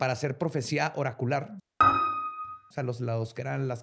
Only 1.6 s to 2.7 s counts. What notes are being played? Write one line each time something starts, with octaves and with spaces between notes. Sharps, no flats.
D#6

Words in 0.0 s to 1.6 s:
para hacer profecía oracular. O